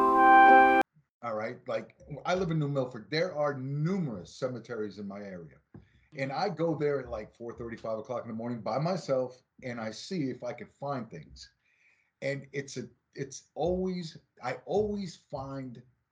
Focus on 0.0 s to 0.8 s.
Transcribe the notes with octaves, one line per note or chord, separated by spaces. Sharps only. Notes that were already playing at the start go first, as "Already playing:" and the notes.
Already playing: A3 C4 E4 G4 C5
G5
C4 E4 G4 C5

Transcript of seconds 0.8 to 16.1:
All right, like I live in New Milford. There are numerous cemeteries in my area, and I go there at like 4:30, 5 o'clock in the morning by myself, and I see if I can find things. And it's a it's always I always find